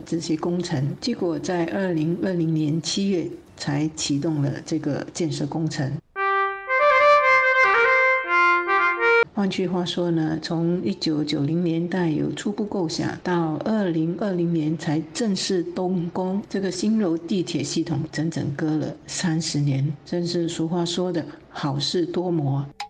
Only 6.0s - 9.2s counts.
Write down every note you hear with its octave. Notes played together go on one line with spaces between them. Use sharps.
G4
C5
D5
C5
D5
C5
C5
C5
G4
A#4
C5
F4
G4
F4
A#4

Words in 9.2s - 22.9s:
换句话说呢，从一九九零年代有初步构想，到二零二零年才正式动工，这个新柔地铁系统整整隔了三十年，真是俗话说的好事多磨。